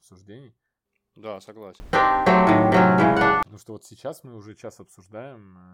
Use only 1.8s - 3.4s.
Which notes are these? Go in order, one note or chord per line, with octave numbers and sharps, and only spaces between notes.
C4 D4 D#4 G4
F#3 A3 C4 G4
A2 D#3
C3 F#3 C#4
C#3 E3 G#3
D4 F#5